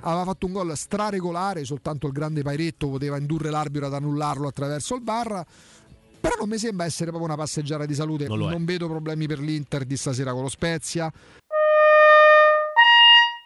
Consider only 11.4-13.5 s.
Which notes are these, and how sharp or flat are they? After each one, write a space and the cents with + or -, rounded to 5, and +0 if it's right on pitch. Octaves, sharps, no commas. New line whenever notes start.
D#5 -35
A#5 +25